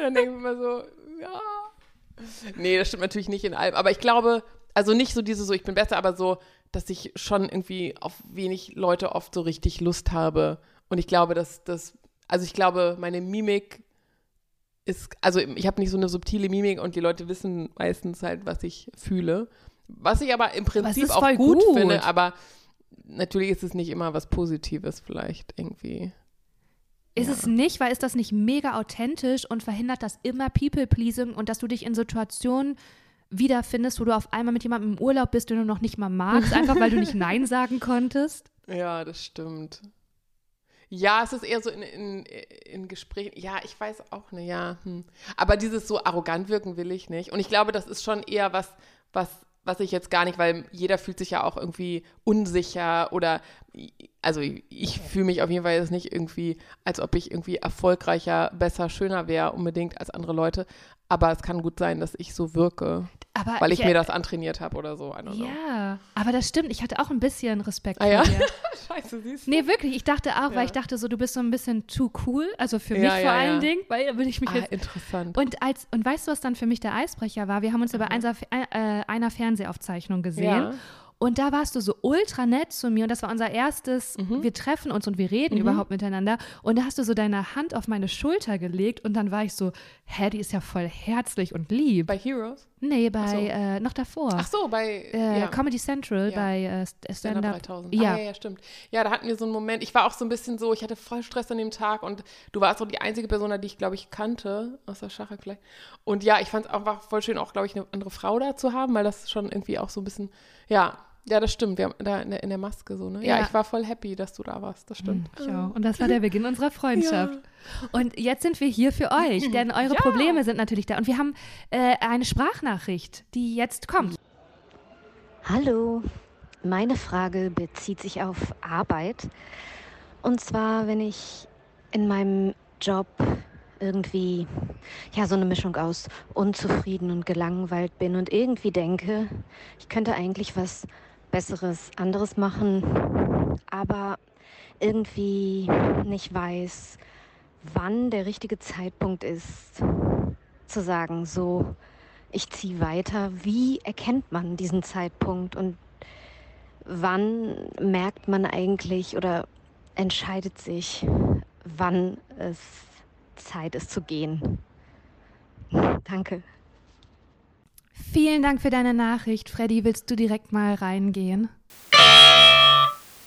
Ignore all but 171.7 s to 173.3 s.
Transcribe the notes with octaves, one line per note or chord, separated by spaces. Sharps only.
D5 E5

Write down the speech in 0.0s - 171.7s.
Und dann denke ich mir immer so, ja. Nee, das stimmt natürlich nicht in allem. Aber ich glaube, also nicht so diese so, ich bin besser, aber so, dass ich schon irgendwie auf wenig Leute oft so richtig Lust habe. Und ich glaube, dass das, also ich glaube, meine Mimik ist, also ich habe nicht so eine subtile Mimik und die Leute wissen meistens halt, was ich fühle. Was ich aber im Prinzip auch gut, gut. finde, aber natürlich ist es nicht immer was Positives vielleicht irgendwie. Ist Ja. es nicht, weil ist das nicht mega authentisch und verhindert das immer People-Pleasing und dass du dich in Situationen wiederfindest, wo du auf einmal mit jemandem im Urlaub bist, den du noch nicht mal magst, einfach weil du nicht Nein sagen konntest? Ja, das stimmt. Ja, es ist eher so in, in, in Gesprächen. Ja, ich weiß auch nicht, ja. Hm. Aber dieses so arrogant wirken will ich nicht. Und ich glaube, das ist schon eher was, was, was ich jetzt gar nicht, weil jeder fühlt sich ja auch irgendwie unsicher oder, also ich fühle mich auf jeden Fall jetzt nicht irgendwie, als ob ich irgendwie erfolgreicher, besser, schöner wäre unbedingt als andere Leute. Aber es kann gut sein, dass ich so wirke, Aber weil ich ja, mir das antrainiert habe oder so. Ja, aber das stimmt. Ich hatte auch ein bisschen Respekt Ah, ja? vor dir. Scheiße, siehst du? Nee, wirklich. Ich dachte auch, Ja. weil ich dachte so, du bist so ein bisschen too cool. Also für Ja, mich ja, vor allen ja. Dingen, weil da will ich mich Ah, jetzt interessant. Und als und weißt du, was dann für mich der Eisbrecher war? Wir haben uns ja bei einer, äh, einer Fernsehaufzeichnung gesehen. Und da warst du so ultra nett zu mir und das war unser erstes, Mhm. wir treffen uns und wir reden überhaupt miteinander. Und da hast du so deine Hand auf meine Schulter gelegt und dann war ich so, hä, die ist ja voll herzlich und lieb. Bei Heroes? nee, bei, so. äh, noch davor. Ach so, bei äh, ja. Comedy Central Ja. bei äh, St- Stand-Up Stand-Up. 3000. Ja. Ah, ja, ja, stimmt. Ja, da hatten wir so einen Moment. Ich war auch so ein bisschen so, ich hatte voll Stress an dem Tag und du warst so die einzige Person, die ich, glaube ich, kannte, außer Schachak vielleicht. Und ja, ich fand es einfach voll schön, auch, glaube ich, eine andere Frau da zu haben, weil das schon irgendwie auch so ein bisschen, ja, ja, das stimmt. Wir haben da in der, in der Maske so, ne? Ja. Ja. ich war voll happy, dass du da warst. Das stimmt. Ich auch. Und das war der Beginn unserer Freundschaft. Und jetzt sind wir hier für euch, denn eure Ja. Probleme sind natürlich da. Und wir haben äh, eine Sprachnachricht, die jetzt kommt. Hallo, meine Frage bezieht sich auf Arbeit. Und zwar, wenn ich in meinem Job irgendwie, ja, so eine Mischung aus unzufrieden und gelangweilt bin und irgendwie denke, ich könnte eigentlich was Besseres, anderes machen, aber irgendwie nicht weiß, wann der richtige Zeitpunkt ist, zu sagen, so, ich ziehe weiter. Wie erkennt man diesen Zeitpunkt und wann merkt man eigentlich oder entscheidet sich, wann es Zeit ist zu gehen? Danke. Vielen Dank für deine Nachricht. Freddy, willst du direkt mal reingehen?